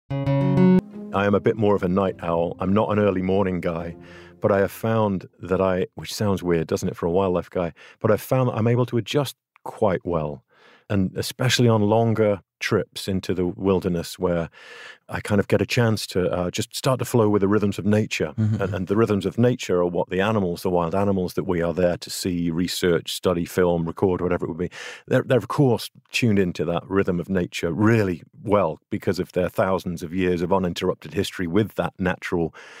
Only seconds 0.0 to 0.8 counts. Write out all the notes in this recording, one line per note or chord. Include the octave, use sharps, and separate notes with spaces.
C#3
C#3
F#3
F#3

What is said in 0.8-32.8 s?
I am a bit more of a night owl. I'm not an early morning guy, but I have found that I, which sounds weird, doesn't it, for a wildlife guy, but I've found that I'm able to adjust quite well. And especially on longer trips into the wilderness where I kind of get a chance to uh, just start to flow with the rhythms of nature. Mm-hmm. And, and, the rhythms of nature are what the animals, the wild animals that we are there to see, research, study, film, record, whatever it would be, they're, they're of course tuned into that rhythm of nature really well because of their thousands of years of uninterrupted history with that natural